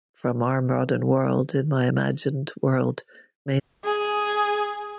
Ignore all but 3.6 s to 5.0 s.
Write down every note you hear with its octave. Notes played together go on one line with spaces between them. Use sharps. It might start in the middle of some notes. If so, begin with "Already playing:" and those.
G#4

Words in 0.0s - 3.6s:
from our modern world in my imagined world may